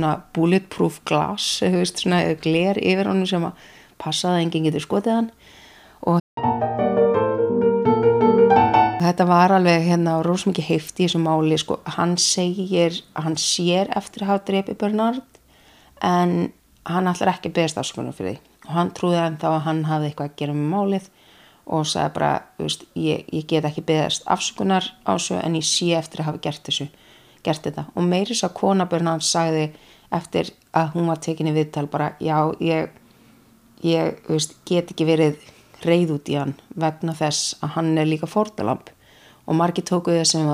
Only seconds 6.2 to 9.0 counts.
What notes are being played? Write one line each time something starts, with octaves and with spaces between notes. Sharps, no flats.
A#5
A#2 F#5 A5
D#5 G5
G3 A#3 D5 F#5
A#4 D5
A2 A4 C5
A#4
G3 A#3
A#4
A#2 A4
A#4
G3 A#3 A4
A#4
G5
A2 F#5 A5
F#5 A5